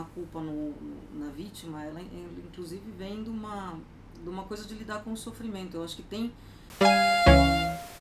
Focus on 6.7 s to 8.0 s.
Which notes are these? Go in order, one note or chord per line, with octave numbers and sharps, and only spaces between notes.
G3 F5 G#5
C#2 E3 C#4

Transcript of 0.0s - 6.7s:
culpa no, na vítima, ela inclusive vem de uma de uma coisa de lidar com o sofrimento. Eu acho que tem